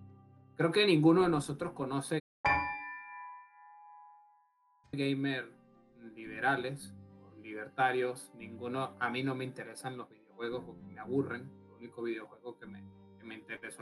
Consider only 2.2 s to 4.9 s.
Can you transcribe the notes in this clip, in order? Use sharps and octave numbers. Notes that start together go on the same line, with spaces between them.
G#5 B5 A6 D7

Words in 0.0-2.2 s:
creo que ninguno de nosotros conoce